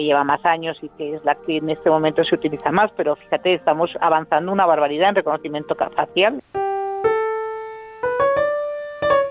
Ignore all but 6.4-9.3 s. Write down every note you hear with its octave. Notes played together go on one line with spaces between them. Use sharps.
G4
A4
B4
C#5
D5
D5
C#5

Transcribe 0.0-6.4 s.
lleva más años y que es la que en este momento se utiliza más, pero fíjate, estamos avanzando una barbaridad en reconocimiento facial